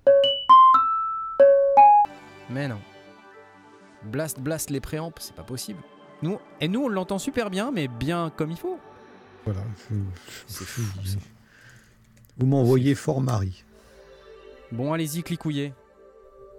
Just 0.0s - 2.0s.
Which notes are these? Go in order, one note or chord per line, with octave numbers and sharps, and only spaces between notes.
C#5
F#7
C6
E6
C#5
G#5